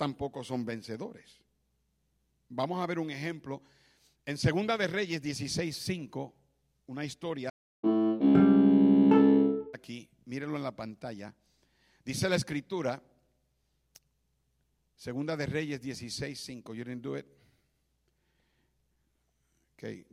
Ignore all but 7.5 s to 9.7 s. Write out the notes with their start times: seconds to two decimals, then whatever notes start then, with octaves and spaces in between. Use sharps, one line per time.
7.84 A2
8.20 C#2
8.35 G3
9.11 A4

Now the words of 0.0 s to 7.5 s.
tampoco son vencedores. Vamos a ver un ejemplo. En Segunda de Reyes 16:5 una historia